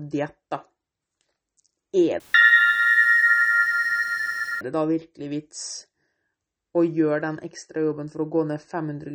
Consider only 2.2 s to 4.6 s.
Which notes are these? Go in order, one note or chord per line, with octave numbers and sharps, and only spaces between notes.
F6 A6 A#6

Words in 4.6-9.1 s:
det da virkelig vits å gjøre den ekstra jobben for å gå ned 500